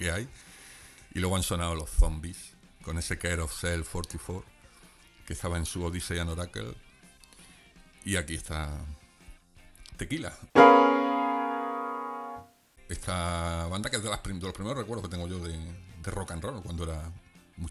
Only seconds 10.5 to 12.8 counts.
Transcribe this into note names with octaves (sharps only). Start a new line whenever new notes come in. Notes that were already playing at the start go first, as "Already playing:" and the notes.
B3 C#4 G#4 A#4 F5 B5